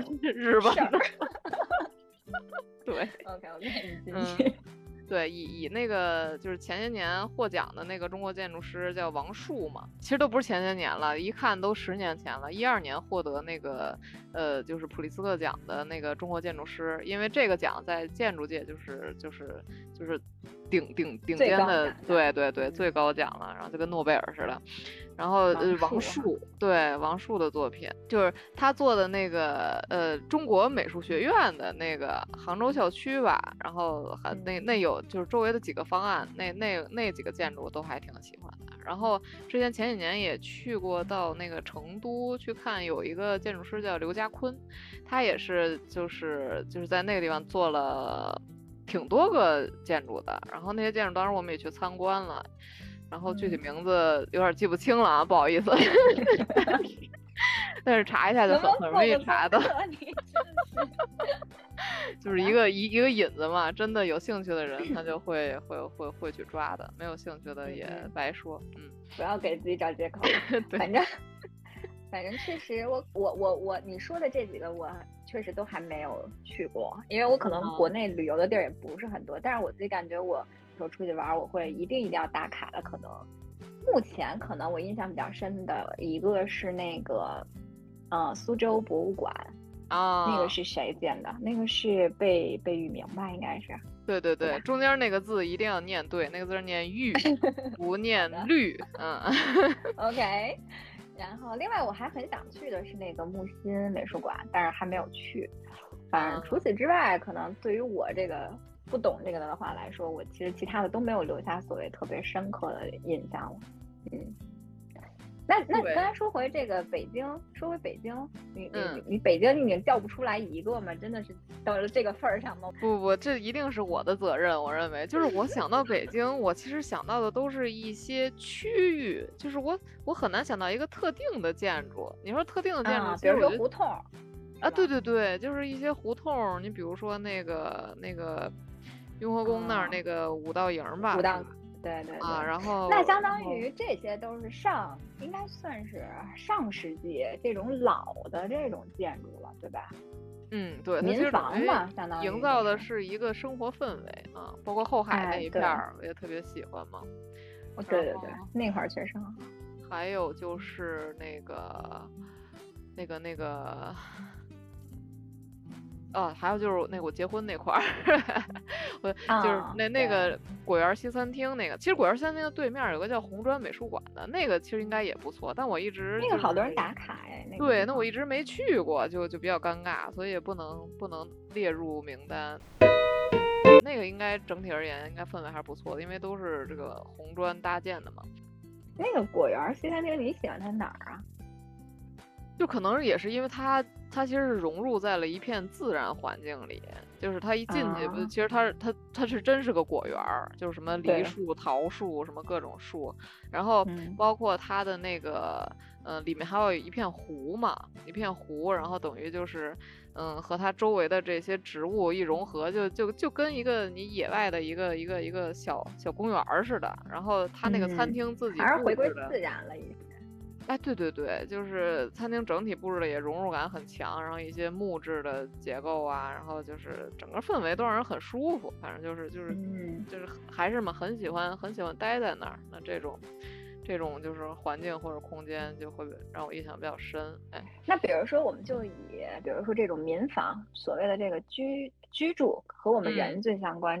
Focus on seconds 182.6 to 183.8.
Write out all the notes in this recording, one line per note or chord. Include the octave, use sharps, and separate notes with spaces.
B4 D#5
A#4
D4 A4 C5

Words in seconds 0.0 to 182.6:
日本的。对，OK OK，你继续。嗯对，以以那个就是前些年获奖的那个中国建筑师叫王树嘛，其实都不是前些年了，一看都十年前了。一二年获得那个呃就是普利斯特奖的那个中国建筑师，因为这个奖在建筑界就是就是就是顶顶顶尖的对对对，最高奖了，然后就跟诺贝尔似的。然后呃，王树对王树的作品，就是他做的那个呃中国美术学院的那个杭州校区吧，然后还那那有就是周围的几个方案，那那那几个建筑都还挺喜欢的。然后之前前几年也去过到那个成都去看，有一个建筑师叫刘家坤，他也是就是就是在那个地方做了挺多个建筑的，然后那些建筑当时我们也去参观了，然后具体名字有点记不清了啊，不好意思，但是查一下就很很容易查的，就是一个一一个引子嘛，真的有兴趣的人他就会 会会会去抓的，没有兴趣的也嗯。白说，嗯，不要给自己找借口。对。反正反正确实我，我我我你说的这几个，我确实都还没有去过，因为我可能哦国内旅游的地儿也不是很多，但是我自己感觉我说出去玩儿，我会一定一定要打卡的。可能目前可能我印象比较深的一个是那个，呃，苏州博物馆，啊，那个是谁建的？那个是贝贝聿铭吧，应该是。对对对对，中间那个字一定要念对，那个字儿念玉，不念绿，嗯。OK，然后另外我还很想去的是那个木心美术馆，但是还没有去。反正除此之外，可能对于我这个不懂这个的话来说，我其实其他的都没有留下所谓特别深刻的印象了。嗯，那那刚才说回这个北京，说回北京，你你、嗯你北京你已经叫不出来一个吗？真的是到了这个份儿上吗？不不，这一定是我的责任。我认为，就是我想到北京，我其实想到的都是一些区域，就是我我很难想到一个特定的建筑。你说特定的建筑，啊，比如说胡同啊，对对对，就是一些胡同。你比如说那个那个雍和宫那儿啊那个五道营吧，五道是吧对对对。啊，然后那相当于这些都是上，应该算是上世纪这种老的这种建筑了，对吧？嗯，对，民房嘛，相当于营造的是是一个生活氛围啊，包括后海那一片儿，我也特别喜欢嘛。哦对对对那块儿确实很好。还有就是那个，那个那个，哦，还有就是那个我结婚那块儿，我就是啊那那个果园西餐厅那个，其实果园西餐厅的对面有个叫红砖美术馆的，那个其实应该也不错，但我一直那就是个好多人打卡哎，那个对，那我一直没去过，就就比较尴尬，所以也不能不能列入名单。